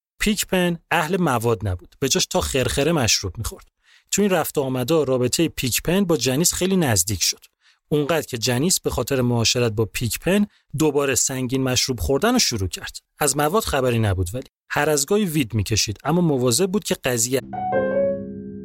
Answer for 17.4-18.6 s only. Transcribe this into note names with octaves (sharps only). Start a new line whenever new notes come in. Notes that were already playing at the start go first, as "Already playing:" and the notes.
Already playing: B2 G3 C4 E4
F#5
D3 G3 C4 F4 G#4 C5
C#5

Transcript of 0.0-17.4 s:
Pigpen اهل مواد نبود. به جاش تا خرخره مشروب می‌خورد. تو این رفت آمدا رابطه Pigpen با جنیس خیلی نزدیک شد. اونقدر که جنیس به خاطر معاشرت با Pigpen دوباره سنگین مشروب خوردن رو شروع کرد. از مواد خبری نبود ولی هر از گاهی weed می‌کشید اما مواظب بود که قضیه